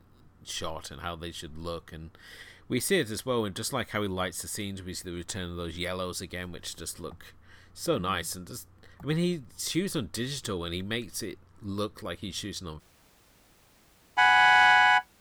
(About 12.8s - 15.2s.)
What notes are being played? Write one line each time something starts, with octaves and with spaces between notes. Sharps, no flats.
F#5 G#5 B5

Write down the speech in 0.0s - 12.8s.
shot and how they should look. And we see it as well and just like how he lights the scenes we see the return of those yellows again which just look so nice. And just i mean he shoots on digital and he makes it look like he's shooting on